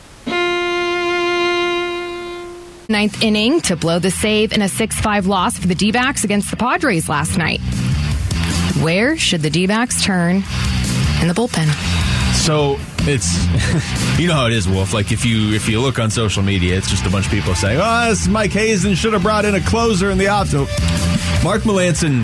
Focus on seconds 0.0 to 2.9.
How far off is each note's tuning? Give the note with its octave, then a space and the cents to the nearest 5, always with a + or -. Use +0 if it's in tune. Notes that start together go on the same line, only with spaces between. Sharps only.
F4 +5